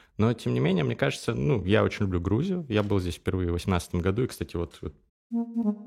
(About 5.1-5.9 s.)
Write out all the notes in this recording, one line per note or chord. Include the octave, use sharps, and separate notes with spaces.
A#3
A#3
G#3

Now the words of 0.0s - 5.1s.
Но, тем не менее, мне кажется, ну, я очень люблю Грузию. Я был здесь впервые в 2018 году, и, кстати, вот, вот